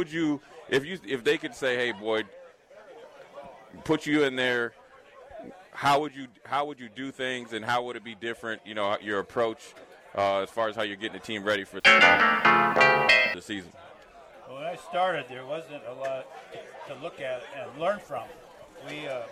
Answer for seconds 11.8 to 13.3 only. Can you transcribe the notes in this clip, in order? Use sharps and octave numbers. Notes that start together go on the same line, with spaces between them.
A3 C#4 F#4 C5 C#5 G5
F2 B3 D4 F5
A3 A#3
C#3 F3 A3 F4
D2 C#3 G4
C5 D#5 E5